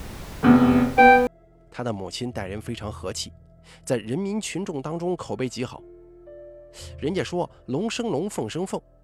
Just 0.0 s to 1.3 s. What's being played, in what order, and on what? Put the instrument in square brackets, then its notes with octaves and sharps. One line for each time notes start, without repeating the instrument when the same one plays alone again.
[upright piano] F1 E2 C3
[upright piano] B3 [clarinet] G5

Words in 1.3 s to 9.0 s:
他的母亲待人非常和气。在人民群众当中口碑极好，人家说龙生龙，凤生凤，